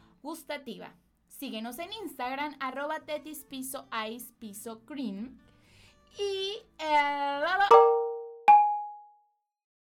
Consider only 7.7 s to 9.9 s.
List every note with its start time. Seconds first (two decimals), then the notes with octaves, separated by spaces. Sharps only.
7.71 A#4 D5 G5 A#5 D6
8.48 G#5